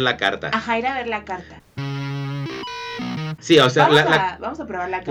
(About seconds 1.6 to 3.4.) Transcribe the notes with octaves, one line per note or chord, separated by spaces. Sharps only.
C#3
E4 G4
A#4 B5
F#3 B3
D#3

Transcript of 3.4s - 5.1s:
Sí, o sea, vamos, la, a, vamos a probar la carta.